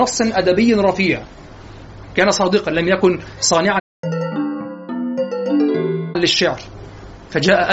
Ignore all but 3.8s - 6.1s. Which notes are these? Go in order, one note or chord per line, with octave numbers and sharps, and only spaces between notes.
E3 C5
B4
C5
A3 D4
F#3
B3 E4
G3 C5
B4
B3 D4 C5
A4
F#4
E3 G4